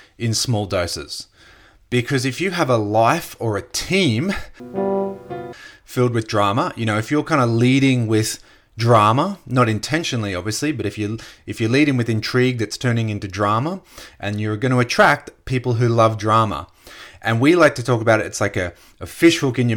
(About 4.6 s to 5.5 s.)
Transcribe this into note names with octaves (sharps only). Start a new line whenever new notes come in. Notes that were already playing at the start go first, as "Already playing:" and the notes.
Already playing: B2 B3 F4
B2 G3 B3 F4
B2 B3 F4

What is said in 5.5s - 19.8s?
filled with drama, you know, if you're kind of leading with drama, not intentionally obviously, but if you if you're leading with intrigue that's turning into drama and you're going to attract people who love drama. And we like to talk about it, it's like a, a fish hook in your